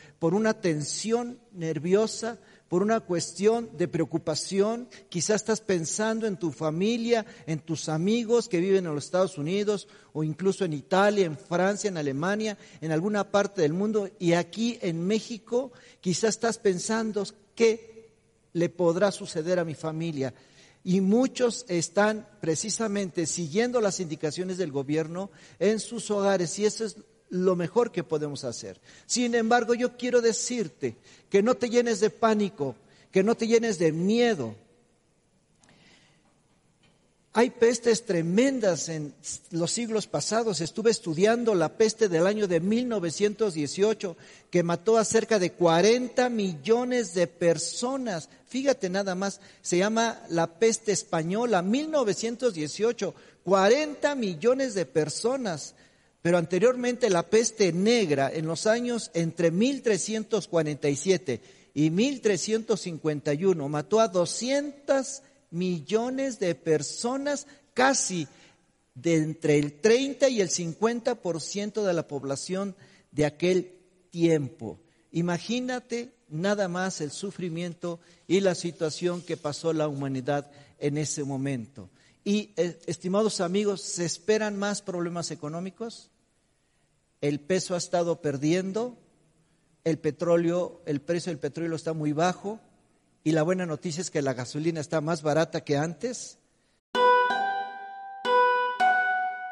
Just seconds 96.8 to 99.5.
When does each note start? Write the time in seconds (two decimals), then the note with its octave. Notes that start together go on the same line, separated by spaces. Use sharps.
96.95 B4
97.30 G5
98.25 B4
98.80 F#5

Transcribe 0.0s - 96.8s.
por una tensión nerviosa, por una cuestión de preocupación, quizás estás pensando en tu familia, en tus amigos que viven en los Estados Unidos o incluso en Italia, en Francia, en Alemania, en alguna parte del mundo y aquí en México, quizás estás pensando qué le podrá suceder a mi familia. Y muchos están precisamente siguiendo las indicaciones del gobierno en sus hogares y eso es lo mejor que podemos hacer. Sin embargo, yo quiero decirte que no te llenes de pánico, que no te llenes de miedo. Hay pestes tremendas en los siglos pasados. Estuve estudiando la peste del año de 1918 que mató a cerca de 40 millones de personas. Fíjate nada más, se llama la peste española, 1918, 40 millones de personas. Pero anteriormente la peste negra en los años entre 1347 y 1351 mató a 200 millones de personas, casi de entre el 30 y el 50% de la población de aquel tiempo. Imagínate nada más el sufrimiento y la situación que pasó la humanidad en ese momento. Y, eh, estimados amigos, ¿se esperan más problemas económicos? El peso ha estado perdiendo, el petróleo, el precio del petróleo está muy bajo, y la buena noticia es que la gasolina está más barata que antes.